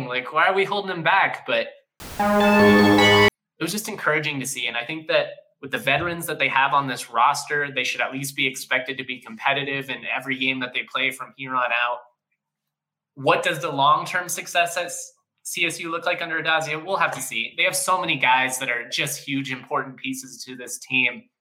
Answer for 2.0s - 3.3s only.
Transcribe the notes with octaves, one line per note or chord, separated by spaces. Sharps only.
G#3
G#3 A5
G#2 C#6
G#2 C#6
G#3 B5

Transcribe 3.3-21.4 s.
it was just encouraging to see. And I think that with the veterans that they have on this roster, they should at least be expected to be competitive in every game that they play from here on out. What does the long term success at CSU look like under Addazio? We'll have to see. They have so many guys that are just huge, important pieces to this team